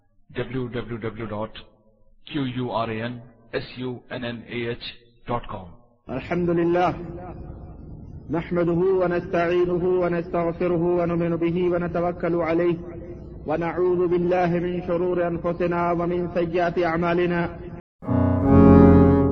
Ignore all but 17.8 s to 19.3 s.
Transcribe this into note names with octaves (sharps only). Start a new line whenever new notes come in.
F#2 B2
F1 C#3